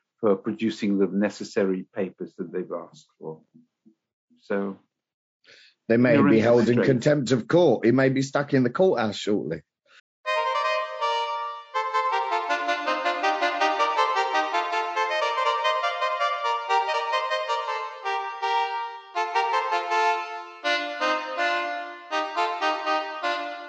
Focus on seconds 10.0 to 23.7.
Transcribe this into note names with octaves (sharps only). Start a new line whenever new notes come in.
C5 D#5
A#4
C5
D5
C5 D#5
A#4 D5
A4 C5
A4 C5
G4 A#4
F4 A4
D4 F4
D4 F4
C4 D#4
D4 F4
D#4 G4
D4 F4
D#4 G4
A#4 D5
A4 C5
G4 A#4
D#4 G4
F4 A4
F4 A4
A4 C5
D#5
A#4 D5
C5
A#4 D5
C5 D#5
D5 F5
C5 D#5
D5 F5
A#4 D5
G4 A#4
D#5
A#4 D5
C5 D#5
C5 D#5
A#4 D5
A4 C5
G4 A#4
G4 A#4
F4 A4
G4 A#4
A4 C5
F4 A4
F4 A4
D4 F4
C4 D#4
D4 F4
D#4 G4
F4 A4
D#4 G4
D#4 G4
D4 F4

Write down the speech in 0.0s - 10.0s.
for producing the necessary papers that they've asked for. So they may be held in contempt of court. He may be stuck in the courthouse shortly.